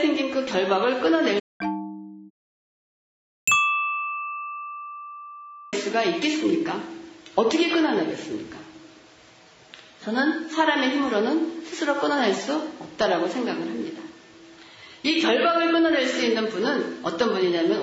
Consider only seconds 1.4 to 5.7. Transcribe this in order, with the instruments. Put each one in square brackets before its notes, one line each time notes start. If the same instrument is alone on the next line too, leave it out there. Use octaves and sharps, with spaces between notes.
[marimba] G3 D#4 F5 A5
[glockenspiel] D6 E7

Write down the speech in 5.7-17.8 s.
수가 있겠습니까? 어떻게 끊어내겠습니까? 저는 사람의 힘으로는 스스로 끊어낼 수 없다라고 생각을 합니다. 이 결박을 끊어낼 수 있는 분은 어떤 분이냐면